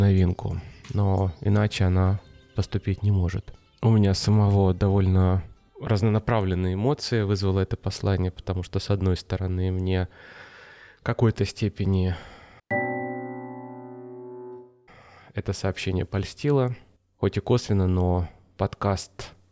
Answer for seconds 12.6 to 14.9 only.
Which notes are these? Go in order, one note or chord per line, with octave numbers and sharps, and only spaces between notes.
B2 C4 D4 D5 G5 B6